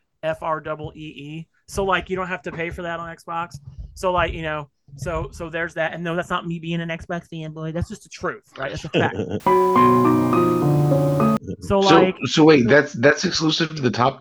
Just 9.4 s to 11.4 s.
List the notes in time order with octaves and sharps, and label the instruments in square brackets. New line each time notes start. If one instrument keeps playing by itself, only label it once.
[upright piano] F#3 B5
B2 C6
D#4 D6
F3 D#6
D3
C#4
A3 D#6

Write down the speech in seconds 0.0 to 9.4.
FREE. So like you don't have to pay for that on Xbox. So like you know So so there's that. And no, that's not me being an Xbox fanboy. That's just the truth, right? That's a fact.